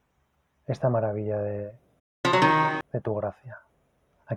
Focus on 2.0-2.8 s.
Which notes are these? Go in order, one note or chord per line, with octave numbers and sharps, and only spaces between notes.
F3
F#3
D#3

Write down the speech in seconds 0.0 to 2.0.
esta maravilla de,